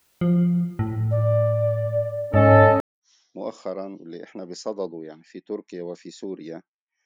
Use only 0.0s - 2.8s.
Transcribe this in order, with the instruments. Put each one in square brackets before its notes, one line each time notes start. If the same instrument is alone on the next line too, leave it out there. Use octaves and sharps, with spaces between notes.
[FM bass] F3
A2
[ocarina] D5
[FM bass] G#2 [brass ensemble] C#4 A4 [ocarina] D#5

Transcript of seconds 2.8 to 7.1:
مؤخرا اللي إحنا بصدده يعني في تركيا وفي سوريا